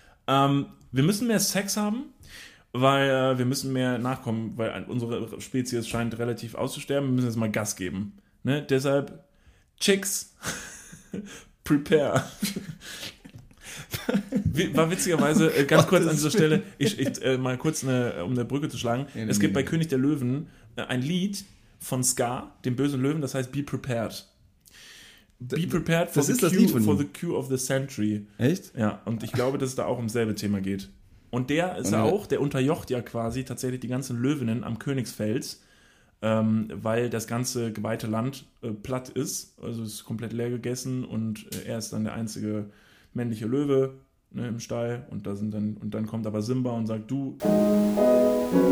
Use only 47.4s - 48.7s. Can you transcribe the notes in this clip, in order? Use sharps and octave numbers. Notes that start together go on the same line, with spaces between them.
G#3 D#4 F#4 D#5
B3 G#4 D#5
F#3 C#4 B4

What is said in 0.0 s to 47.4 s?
Ähm, wir müssen mehr Sex haben, weil äh, wir müssen mehr nachkommen, weil unsere Spezies scheint relativ auszusterben. Wir müssen jetzt mal Gas geben. Ne? Deshalb, Chicks, prepare. War witzigerweise, äh, ganz kurz an dieser Stelle, ich, ich äh, mal kurz eine, um eine Brücke zu schlagen. Ja, es nee, gibt bei nee. König der Löwen äh, ein Lied von Scar, dem bösen Löwen, das heißt Be Prepared. Be prepared for, das the, cue, for the cue of the century. Echt? Ja, und ich glaube, dass es da auch um selbe Thema geht. Und der ist Und ja auch, der unterjocht ja quasi tatsächlich die ganzen Löwinnen am Königsfels, ähm, weil das ganze geweihte Land äh, platt ist, also es ist komplett leer gegessen und äh, er ist dann der einzige männliche Löwe ne, im Stall und da sind dann und dann kommt aber Simba und sagt du